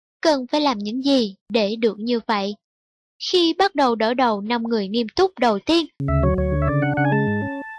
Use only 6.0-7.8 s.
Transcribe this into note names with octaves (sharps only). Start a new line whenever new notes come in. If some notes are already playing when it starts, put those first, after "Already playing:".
Already playing: C#3
D2 E5
F#3 C#5
D2 C#5
D3
E5
C#3 D5
D4 F#5
C#3 F#5
G#5
G#3 A5
G#2
C#4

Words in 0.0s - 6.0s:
cần phải làm những gì để được như vậy. Khi bắt đầu đỡ đầu năm người nghiêm túc đầu tiên